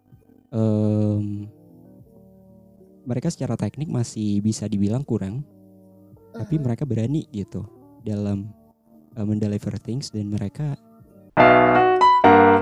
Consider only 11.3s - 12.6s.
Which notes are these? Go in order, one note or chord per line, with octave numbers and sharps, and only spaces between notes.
B1 B2 E5 F5
F#4
B5
G2 A#3 F#5 A#5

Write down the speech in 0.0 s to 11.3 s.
em, mereka secara teknik masih bisa dibilang kurang tapi Aha. mereka berani gitu dalam uh, mendeliver things dan mereka